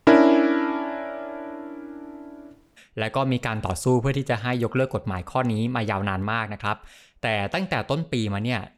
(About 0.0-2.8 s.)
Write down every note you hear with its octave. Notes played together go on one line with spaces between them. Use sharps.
C#4 D4 E4 A#4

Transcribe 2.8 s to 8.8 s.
และก็มีการต่อสู้เพื่อที่จะให้ยกเลิกกฎหมายข้อนี้มายาวนานมากนะครับแต่ตั้งแต่ต้นปีมาเนี่ย